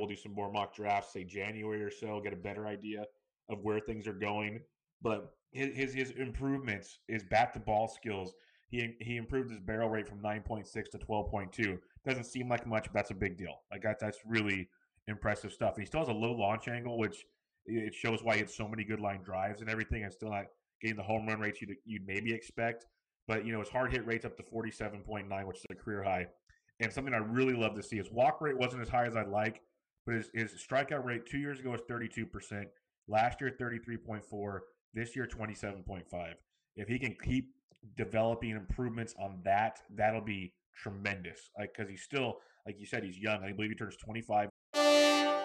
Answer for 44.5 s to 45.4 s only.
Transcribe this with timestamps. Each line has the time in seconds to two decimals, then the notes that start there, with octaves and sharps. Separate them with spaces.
44.75 F3 D4 G4 D5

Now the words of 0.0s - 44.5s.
we'll do some more mock drafts, say January or so, get a better idea of where things are going. But his his, his improvements, his bat to ball skills, he he improved his barrel rate from 9.6 to 12.2. Doesn't seem like much, but that's a big deal. Like that, that's really impressive stuff. He still has a low launch angle, which it shows why he had so many good line drives and everything, and still not getting the home run rates you'd, you'd maybe expect. But you know his hard hit rate's up to 47.9, which is a career high. And something I really love to see his walk rate wasn't as high as I'd like, but his, his strikeout rate two years ago was 32%. Last year, 33.4. This year, 27.5. If he can keep developing improvements on that, that'll be tremendous. Like because he's still, like you said, he's young. I believe he turns 25